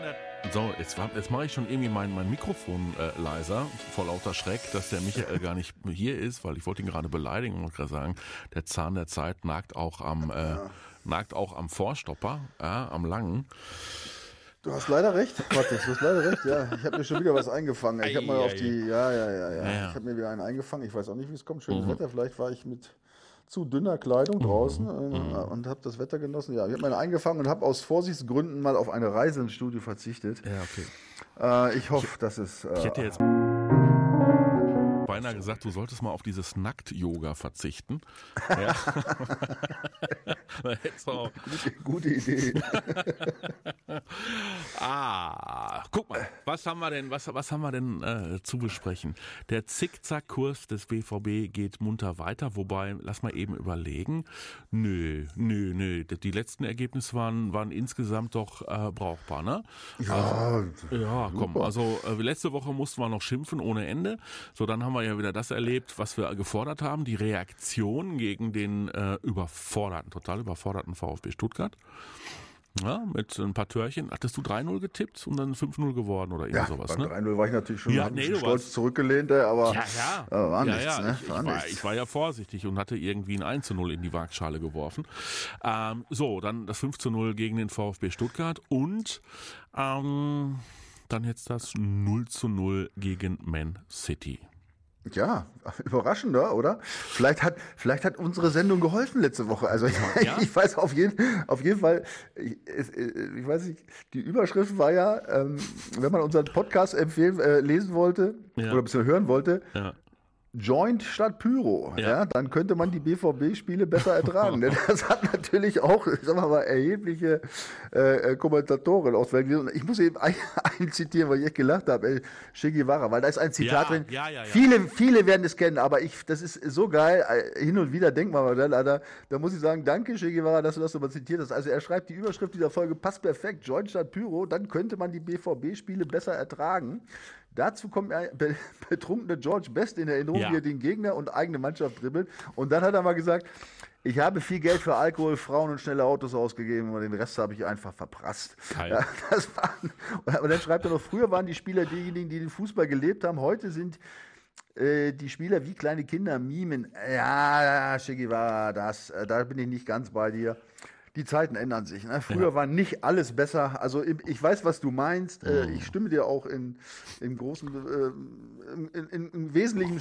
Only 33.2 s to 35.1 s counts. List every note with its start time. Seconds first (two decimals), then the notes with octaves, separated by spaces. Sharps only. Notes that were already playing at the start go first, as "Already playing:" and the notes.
Already playing: A#2 C#4
33.70 C3 D#3 D#4
34.13 D4
34.21 C#4
34.29 D4
34.55 B2 C#4
34.76 B3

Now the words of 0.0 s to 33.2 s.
der. So, jetzt, jetzt mache ich schon irgendwie mein, mein Mikrofon äh, leiser, vor lauter Schreck, dass der Michael gar nicht hier ist, weil ich wollte ihn gerade beleidigen und gerade sagen, der Zahn der Zeit nagt auch am, äh, nagt auch am Vorstopper, ja, am langen. Du hast leider recht, Matthias, du hast leider recht, ja. Ich habe mir schon wieder was eingefangen. Ich habe mal auf die, ja, ja, ja, ja. Ja. Ich habe mir wieder einen eingefangen. Ich weiß auch nicht, wie es kommt. Schönes Wetter. Vielleicht war ich mit zu dünner Kleidung draußen äh, und habe das Wetter genossen. Ja, ich habe meine eingefangen und habe aus Vorsichtsgründen mal auf eine Reise ins Studio verzichtet. Ja, okay. Äh, ich hoffe, dass es. Äh, Ich hätte jetzt